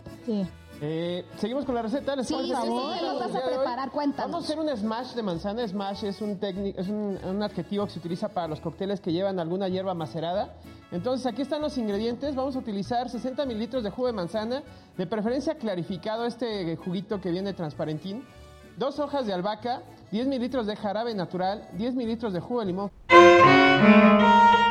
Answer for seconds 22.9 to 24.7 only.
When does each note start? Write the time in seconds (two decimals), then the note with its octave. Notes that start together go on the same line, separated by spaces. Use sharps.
23.11 F4 C5
23.45 C#3 F#4
23.80 G#3 A3
24.21 A#4